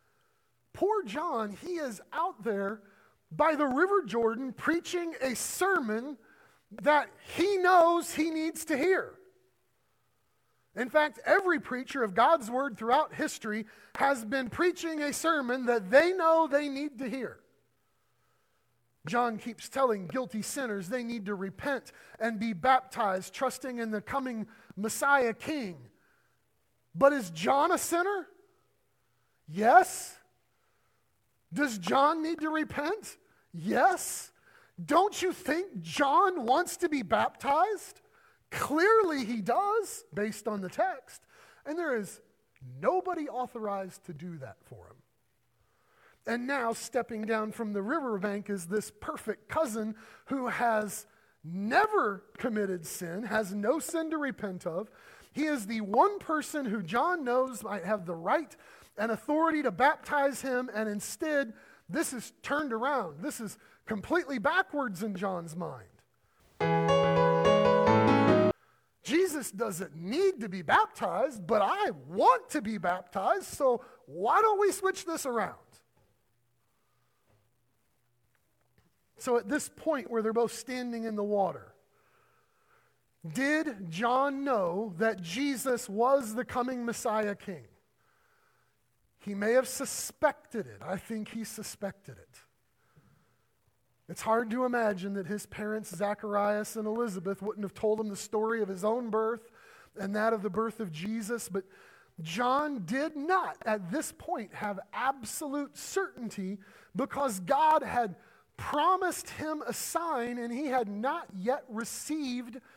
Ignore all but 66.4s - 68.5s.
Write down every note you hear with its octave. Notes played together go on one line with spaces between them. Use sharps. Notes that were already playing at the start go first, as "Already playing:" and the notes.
E3 G#4
C#5
E3
B4
G#3 C#5
B4
A2 A4
C#4
F#3 D#4